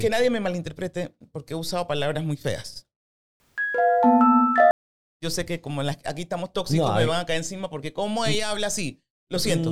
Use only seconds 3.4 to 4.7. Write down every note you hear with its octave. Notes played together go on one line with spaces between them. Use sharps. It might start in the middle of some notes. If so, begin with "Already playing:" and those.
G#6
B4 F5
A#3 B3 A5
E6
D#5 F5 A6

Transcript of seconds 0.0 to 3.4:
que nadie me malinterprete porque he usado palabras muy feas.